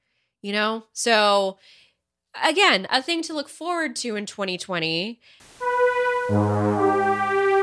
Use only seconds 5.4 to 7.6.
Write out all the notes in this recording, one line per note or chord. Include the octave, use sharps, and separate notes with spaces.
B4
G#2
G4